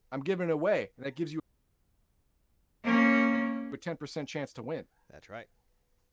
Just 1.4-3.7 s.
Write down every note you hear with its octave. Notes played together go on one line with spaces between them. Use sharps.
A#3 C#4